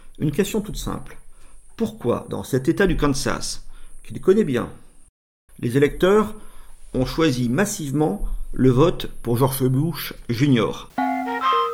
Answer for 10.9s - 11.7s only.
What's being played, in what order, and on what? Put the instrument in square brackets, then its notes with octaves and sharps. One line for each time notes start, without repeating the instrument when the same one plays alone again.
[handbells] C4 F#5 G#5 [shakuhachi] F5
[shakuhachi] A#4
[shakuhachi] C6 [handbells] D#6 E6
[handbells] A#4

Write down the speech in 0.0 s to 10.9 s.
une question toute simple. Pourquoi, dans cet État du Kansas, qu'il connaît bien, les électeurs ont choisi massivement le vote pour George Bush Jr.